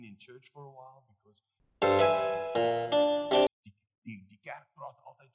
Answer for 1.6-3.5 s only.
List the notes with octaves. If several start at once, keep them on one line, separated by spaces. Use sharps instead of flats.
G2 A4 C5
B4 E5 G#5
A#2
D4
C3 D4 G5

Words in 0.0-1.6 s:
in church for a while because